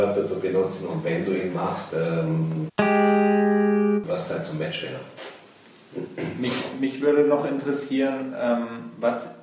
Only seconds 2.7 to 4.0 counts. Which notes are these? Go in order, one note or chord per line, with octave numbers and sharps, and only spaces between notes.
G#3 G4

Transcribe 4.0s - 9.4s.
wirst du halt zum Matchwinner. Mich, mich würde noch interessieren, ähm, was,